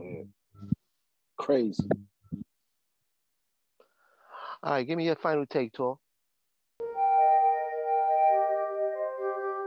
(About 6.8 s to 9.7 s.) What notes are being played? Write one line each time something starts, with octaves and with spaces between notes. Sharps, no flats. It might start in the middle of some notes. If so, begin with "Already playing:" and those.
Already playing: A#4
G5
D#5
A#4
A#4
G5
D#5
G4
G4
D#5
C5
G4
G4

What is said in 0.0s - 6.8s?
here. Crazy. All right, give me your final take, Tor.